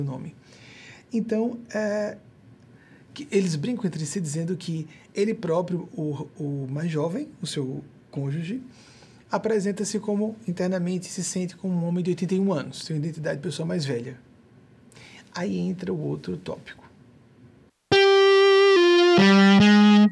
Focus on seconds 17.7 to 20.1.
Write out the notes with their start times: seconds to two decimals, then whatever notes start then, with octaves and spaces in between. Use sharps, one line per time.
17.92 G4
18.76 F4
19.18 G3
19.60 G#3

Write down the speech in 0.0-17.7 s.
nome. Então, é, eles brincam entre si dizendo que ele próprio, o, o mais jovem, o seu cônjuge, apresenta-se como internamente se sente como um homem de 81 anos, tem uma identidade de pessoa mais velha. Aí entra o outro tópico.